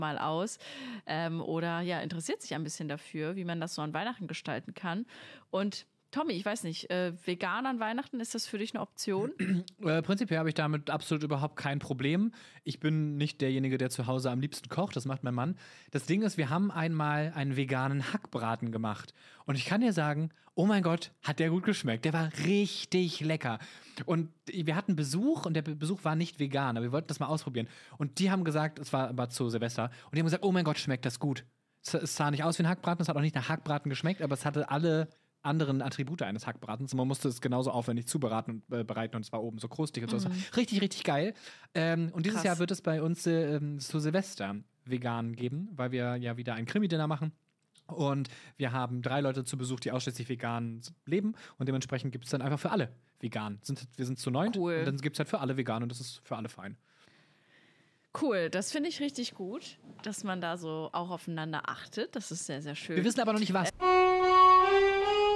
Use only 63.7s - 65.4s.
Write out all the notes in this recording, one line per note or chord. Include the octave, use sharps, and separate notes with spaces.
F#4
F#4
G4
G#4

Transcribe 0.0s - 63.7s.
mal aus ähm, oder ja, interessiert sich ein bisschen dafür, wie man das so an Weihnachten gestalten kann. Und Tommy, ich weiß nicht, äh, vegan an Weihnachten, ist das für dich eine Option? Äh, prinzipiell habe ich damit absolut überhaupt kein Problem. Ich bin nicht derjenige, der zu Hause am liebsten kocht. Das macht mein Mann. Das Ding ist, wir haben einmal einen veganen Hackbraten gemacht. Und ich kann dir sagen, oh mein Gott, hat der gut geschmeckt. Der war richtig lecker. Und wir hatten Besuch und der Be- Besuch war nicht vegan, aber wir wollten das mal ausprobieren. Und die haben gesagt, es war aber zu Silvester, und die haben gesagt, oh mein Gott, schmeckt das gut. Es sah nicht aus wie ein Hackbraten, es hat auch nicht nach Hackbraten geschmeckt, aber es hatte alle anderen Attribute eines Hackbratens. Man musste es genauso aufwendig zubereiten und äh, bereiten und es war oben so krustig und so. Richtig, richtig geil. Ähm, und dieses Krass. Jahr wird es bei uns äh, ähm, zu Silvester vegan geben, weil wir ja wieder ein Krimi-Dinner machen. Und wir haben drei Leute zu Besuch, die ausschließlich vegan leben. Und dementsprechend gibt es dann einfach für alle vegan. Sind, wir sind zu neunt. Cool. Und dann gibt es halt für alle vegan und das ist für alle fein. Cool, das finde ich richtig gut, dass man da so auch aufeinander achtet. Das ist sehr, sehr schön. Wir wissen aber noch nicht was.